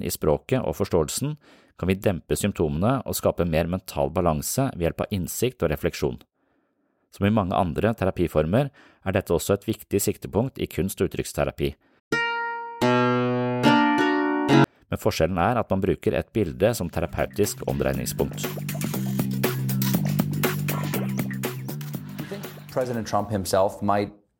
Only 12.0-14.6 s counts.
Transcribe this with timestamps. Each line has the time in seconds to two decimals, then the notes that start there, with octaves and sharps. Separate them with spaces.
12.12 A#4
12.82 B2
13.63 A#3 D4 A#4 D5
13.98 F#4 A#4
14.49 C#3 F#3 A#3 E4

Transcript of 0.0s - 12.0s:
i språket og forståelsen, kan vi dempe symptomene og skape mer mental balanse ved hjelp av innsikt og refleksjon. Som i mange andre terapiformer er dette også et viktig siktepunkt i kunst- og uttrykksterapi,